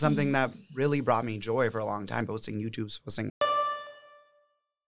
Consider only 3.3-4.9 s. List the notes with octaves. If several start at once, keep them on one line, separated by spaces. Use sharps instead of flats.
D5